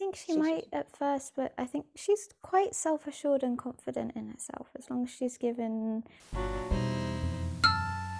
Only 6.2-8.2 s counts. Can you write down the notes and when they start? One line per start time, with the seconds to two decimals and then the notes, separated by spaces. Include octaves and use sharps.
6.33 G1 A#2 F#3 D4
6.71 E2 B2 G3 D#4 E4 C5
7.23 F2
7.64 F#2 A5 E6 F6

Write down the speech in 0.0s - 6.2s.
think she, she might should. at first, but I think she's quite self assured and confident in herself. As long as she's given